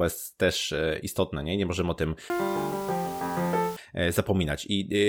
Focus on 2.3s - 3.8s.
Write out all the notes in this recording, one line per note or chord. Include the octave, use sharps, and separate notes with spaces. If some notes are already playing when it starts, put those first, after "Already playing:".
Already playing: F4
G3
D2
G3
F3 G4
F2
F2
F3
A4